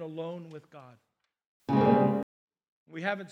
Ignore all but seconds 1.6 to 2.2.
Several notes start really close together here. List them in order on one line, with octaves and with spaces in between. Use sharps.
C#3 G#3 C4 A#3 G3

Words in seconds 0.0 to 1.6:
alone with God.